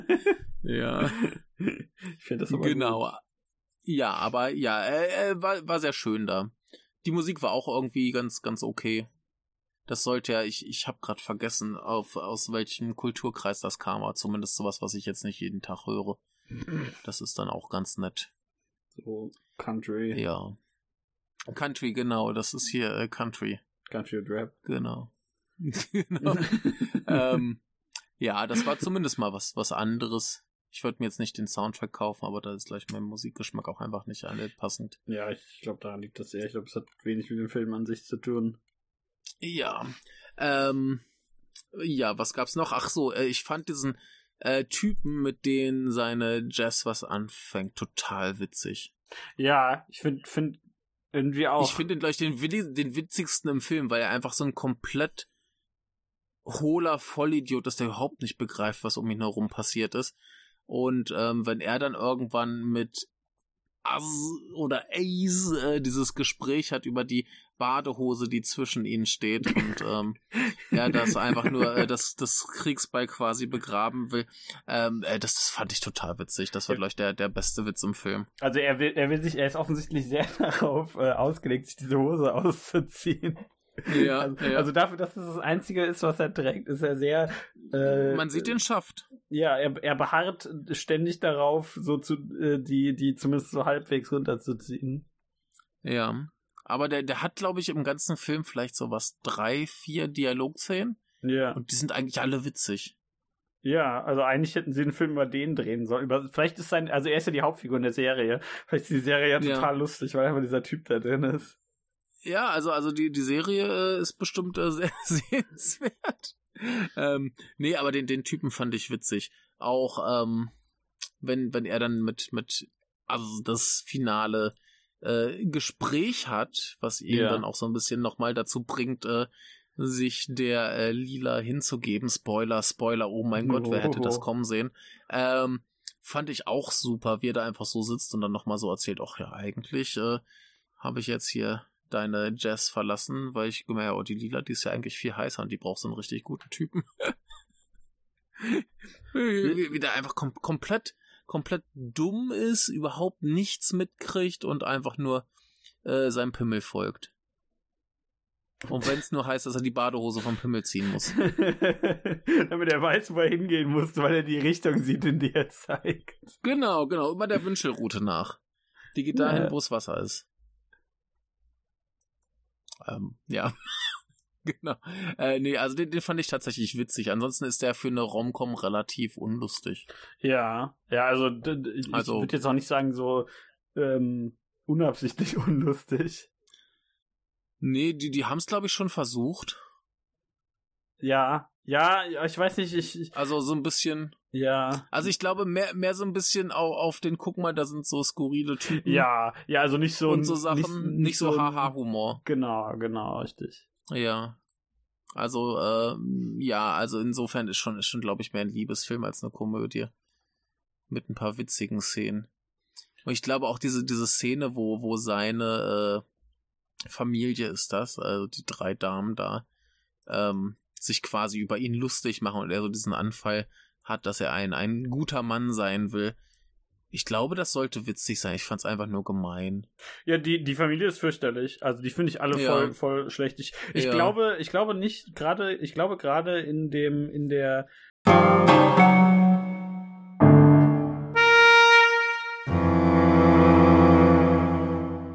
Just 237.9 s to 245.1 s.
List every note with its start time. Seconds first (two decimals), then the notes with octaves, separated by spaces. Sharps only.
238.07 G2 D#3 F3
238.48 C#3 G3 D#4 C5 C#5 A5
238.77 F#3 F#5
240.20 G#1 D2 D3
241.16 A#4
242.48 F2 E3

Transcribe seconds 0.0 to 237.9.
ja. Ich finde das aber Genau. Gut. Ja, aber ja, äh, äh, war, war sehr schön da. Die Musik war auch irgendwie ganz, ganz okay. Das sollte ja, ich, ich habe gerade vergessen, auf, aus welchem Kulturkreis das kam, aber zumindest sowas, was ich jetzt nicht jeden Tag höre. Das ist dann auch ganz nett. So, Country. Ja. Country, genau, das ist hier äh, Country. Country Rap. Genau. genau. ähm, ja, das war zumindest mal was, was anderes. Ich würde mir jetzt nicht den Soundtrack kaufen, aber da ist gleich mein Musikgeschmack auch einfach nicht passend. Ja, ich glaube, daran liegt das eher. Ich glaube, es hat wenig mit dem Film an sich zu tun. Ja. Ähm, ja, was gab's noch? Ach so, äh, ich fand diesen äh, Typen, mit denen seine Jazz was anfängt, total witzig. Ja, ich finde find irgendwie auch. Ich finde ihn gleich den, den witzigsten im Film, weil er einfach so ein komplett hohler Vollidiot ist, der überhaupt nicht begreift, was um ihn herum passiert ist. Und ähm, wenn er dann irgendwann mit Az oder Ace äh, dieses Gespräch hat über die Badehose, die zwischen ihnen steht und ähm, ja, das einfach nur äh, das, das Kriegsball quasi begraben will. Ähm, äh, das, das fand ich total witzig. Das war, glaube ich, der, der beste Witz im Film. Also er will, er will sich, er ist offensichtlich sehr darauf äh, ausgelegt, sich diese Hose auszuziehen. Ja, also, ja. also dafür, dass es das Einzige ist, was er trägt, ist er sehr. Äh, Man sieht den Schaft. Ja, er, er beharrt ständig darauf, so zu äh, die die zumindest so halbwegs runterzuziehen. Ja, aber der der hat, glaube ich, im ganzen Film vielleicht so was drei, vier Dialogszenen. Ja. Und die sind eigentlich alle witzig. Ja, also eigentlich hätten sie den Film über den drehen sollen. Über, vielleicht ist sein, also er ist ja die Hauptfigur in der Serie. Vielleicht ist die Serie ja total ja. lustig, weil einfach dieser Typ da drin ist. Ja, also, also die, die Serie äh, ist bestimmt äh, sehr sehenswert. Ähm, nee, aber den, den Typen fand ich witzig. Auch ähm, wenn, wenn er dann mit, mit also das finale äh, Gespräch hat, was ihn ja. dann auch so ein bisschen nochmal dazu bringt, äh, sich der äh, Lila hinzugeben. Spoiler, Spoiler, oh mein Gott, wer hätte das kommen sehen. Ähm, fand ich auch super, wie er da einfach so sitzt und dann nochmal so erzählt, ach ja, eigentlich äh, habe ich jetzt hier deine Jazz verlassen, weil ich gemerkt habe, oh, die Lila, die ist ja eigentlich viel heißer und die braucht so einen richtig guten Typen. wie, wie der einfach kom komplett, komplett dumm ist, überhaupt nichts mitkriegt und einfach nur äh, seinem Pimmel folgt. Und wenn es nur heißt, dass er die Badehose vom Pimmel ziehen muss. Damit er weiß, wo er hingehen muss, weil er die Richtung sieht, in die er zeigt. Genau, genau, immer der Wünschelroute nach. Die geht dahin, ja. wo es Wasser ist. Ähm, ja. genau. Äh, nee, also den, den fand ich tatsächlich witzig. Ansonsten ist der für eine Romcom relativ unlustig. Ja, ja, also ich also, würde jetzt auch nicht sagen so ähm, unabsichtlich unlustig. Nee, die, die haben es, glaube ich, schon versucht. Ja, ja, ich weiß nicht, ich, ich. Also so ein bisschen. Ja. Also ich glaube mehr, mehr so ein bisschen auch auf den, guck mal, da sind so skurrile Typen. Ja, ja, also nicht so. Und so Sachen, nicht, nicht, nicht so Haha-Humor. Genau, genau, richtig. Ja. Also, äh, ja, also insofern ist schon, ist schon, glaube ich, mehr ein Liebesfilm als eine Komödie. Mit ein paar witzigen Szenen. Und ich glaube auch diese, diese Szene, wo, wo seine äh, Familie ist das, also die drei Damen da, ähm, sich quasi über ihn lustig machen und er so diesen Anfall hat, dass er ein, ein guter Mann sein will. Ich glaube, das sollte witzig sein. Ich fand's einfach nur gemein. Ja, die, die Familie ist fürchterlich. Also die finde ich alle ja. voll, voll schlecht. Ich, ich ja. glaube, ich glaube nicht, gerade, ich glaube gerade in dem, in der,